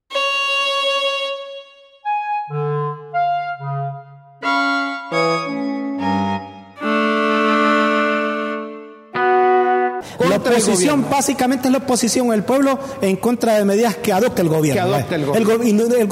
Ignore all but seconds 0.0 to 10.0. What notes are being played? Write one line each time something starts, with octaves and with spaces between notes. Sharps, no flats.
C#5
G#5
D3
F5
C#3
C#4 F5 B5 C#6
E3 C#5 D#6 G#6
A3 C#4
G2 A#4 G#5
A3 D4
B3 F#4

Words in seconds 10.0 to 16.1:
Contra la el oposición básicamente es la oposición del pueblo en contra de medidas que adopte el gobierno. Que adopte el gobierno. go- y no- el,